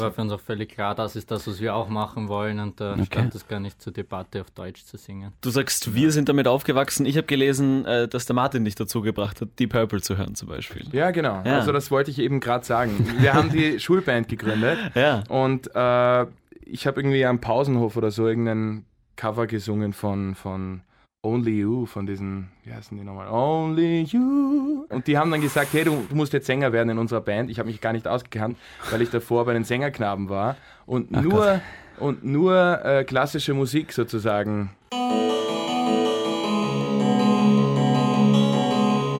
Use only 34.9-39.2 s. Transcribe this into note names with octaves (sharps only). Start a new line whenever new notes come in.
B3
A2
D4
E3
B3
A2
D4
E3
G#3
C#2
C#2
B2
G#3
C#2
C#2
B2
G#3
C#2
C#4
B2
G#3
C#2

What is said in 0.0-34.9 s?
war für uns auch völlig klar, das ist das, was wir auch machen wollen und da stand es gar nicht zur Debatte, auf Deutsch zu singen. Du sagst, wir sind damit aufgewachsen. Ich habe gelesen, äh, dass der Martin dich dazu gebracht hat, Deep Purple zu hören zum Beispiel. Ja, genau. Ja. Also das wollte ich eben gerade sagen. Wir haben die Schulband gegründet Ja. und äh, ich habe irgendwie am Pausenhof oder so irgendein Cover gesungen von, von Only You von diesen, wie heißen die nochmal? Only You. Und die haben dann gesagt, hey, du, du musst jetzt Sänger werden in unserer Band. Ich habe mich gar nicht ausgekannt, weil ich davor bei den Sängerknaben war und nur, und nur äh, klassische Musik sozusagen